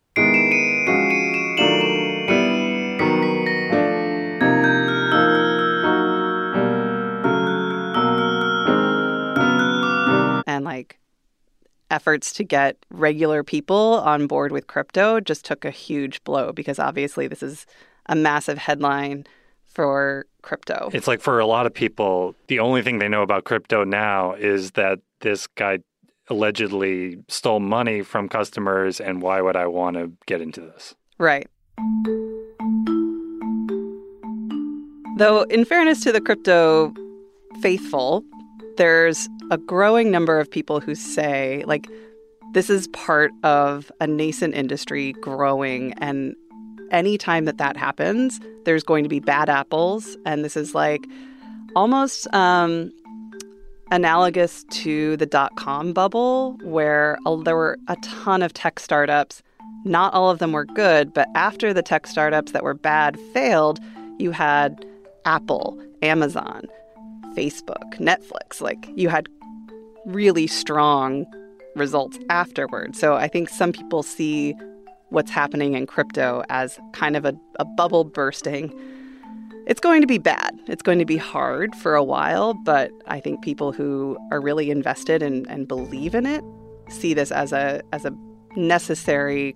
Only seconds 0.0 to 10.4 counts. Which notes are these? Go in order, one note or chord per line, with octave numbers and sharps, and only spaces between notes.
D#3 G#3 B3 E4 C7 D7
D7 E7
C#7 D#7
F3 G#3 C#4 F#4 C7 D7
C#7 D#7
D7 E7
D#3 F#3 A3 D4 F4 E7 F#7
E7 F#7
G3 B3 E4 C#7 D#7
D#3 F#3 B3 B6 C#7
B6
A#6
F3 A3 D4
C3 F3 A#3 D#4 G#6
G6
F6
F3 A#3 D#4 E6
F6
E6
F#3 A#3 D#4 F#4
B2 G3 A#3
C#3 F#3 A3 F6
F#6
F6
B2 F#3 A#3 E6
F6
F6
D#3 G#3 C4
C#3 F#3 B3 F6
F#6
D6
C3 D#3 G3 D6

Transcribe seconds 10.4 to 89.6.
and like efforts to get regular people on board with crypto just took a huge blow because obviously this is a massive headline for crypto. It's like for a lot of people, the only thing they know about crypto now is that this guy allegedly stole money from customers, and why would I want to get into this? Right. Though, in fairness to the crypto faithful, there's a growing number of people who say, like, this is part of a nascent industry growing. And anytime that that happens, there's going to be bad apples. And this is like almost um, analogous to the dot com bubble, where there were a ton of tech startups. Not all of them were good, but after the tech startups that were bad failed, you had Apple, Amazon, Facebook, Netflix. Like you had really strong results afterward. So I think some people see what's happening in crypto as kind of a, a bubble bursting. It's going to be bad. It's going to be hard for a while, but I think people who are really invested and, and believe in it see this as a as a necessary